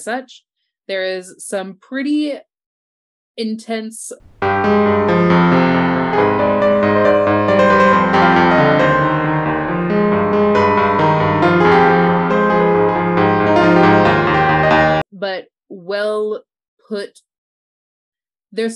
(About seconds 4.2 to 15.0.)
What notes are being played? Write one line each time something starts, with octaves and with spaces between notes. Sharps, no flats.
G2 G4
G#3
G2
F3
F2
C3
F2
C3
G#4
G#2 B4
G#3 D5
G#3 D5
G#2 D#5
C5
G#2 D5
G#2
G3 D5
C5
G3 B4
C5
F2 C5
F2 G4
F4
F2
D#5
D3
D#2 C5
D#3
D#3
D#2
F3
G#3
G2
G#3
G2 B4
G2
D#3 D#4
G2
F3 F4
F2 G#4
G4
F3
F2
G#3 C5
F3 G#4
B4
G#2
G#4
F3
G#2 G4
G#2
D#4
F4
F3 D#4
G4
G#2
D#2 F4
D#2
G4
D#2
D#5
D#2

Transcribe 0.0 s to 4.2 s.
such there is some pretty intense